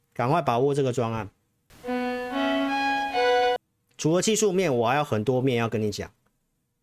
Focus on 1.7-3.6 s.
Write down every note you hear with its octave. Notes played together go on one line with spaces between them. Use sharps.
B3
C#4 E5
G#5
B4 F#5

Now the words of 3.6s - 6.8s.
除了技术面，我还有很多面要跟你讲。